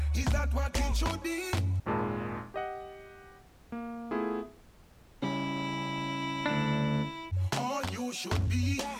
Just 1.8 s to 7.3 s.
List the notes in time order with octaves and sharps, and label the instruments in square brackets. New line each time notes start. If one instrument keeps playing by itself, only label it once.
[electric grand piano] G#1 D#2 A#2 G#3 A5 B5
G4 D#5 F#5
A#3
A3 B3 E4 F4 G#4
[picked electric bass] C#3 G3 C#4 [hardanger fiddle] E4
[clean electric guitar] D2 D4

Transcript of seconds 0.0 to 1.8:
Is that what it should be?